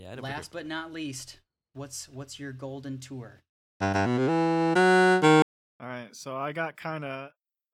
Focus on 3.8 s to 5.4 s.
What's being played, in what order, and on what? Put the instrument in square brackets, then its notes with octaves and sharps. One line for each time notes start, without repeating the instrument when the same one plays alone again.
[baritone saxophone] G2
G2
B2
C3
E3
F#3
D#3